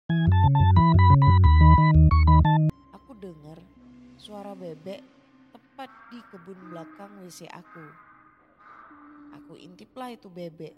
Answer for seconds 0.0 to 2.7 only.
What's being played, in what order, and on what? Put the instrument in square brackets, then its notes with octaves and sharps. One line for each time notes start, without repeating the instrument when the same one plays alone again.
[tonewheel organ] E3 G#5
F#2 A5
C#3
A5
F#2
E3 B5
F#2 B5
C#3
B5
F#2
D#2 B5
D#3
D#3
D#2
D#2 C#6
D#3 B5
D#3 A5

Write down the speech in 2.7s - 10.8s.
aku dengar suara bebek tepat di kebun belakang WC aku. Aku intiplah itu bebek.